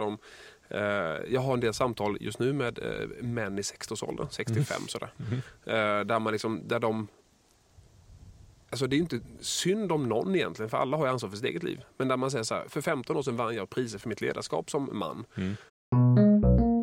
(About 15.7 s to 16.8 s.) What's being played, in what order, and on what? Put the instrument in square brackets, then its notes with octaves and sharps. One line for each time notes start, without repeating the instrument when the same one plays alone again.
[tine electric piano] B2
G#3
B1
A#3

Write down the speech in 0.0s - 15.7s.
om, eh, jag har en del samtal just nu med män i 60-årsåldern, 65 sådär. Eh, där, man liksom, där de Alltså det är ju inte synd om någon egentligen, för alla har ju ansvar för sitt eget liv. Men där man säger så här, för 15 år sedan vann jag priser för mitt ledarskap som man Mm.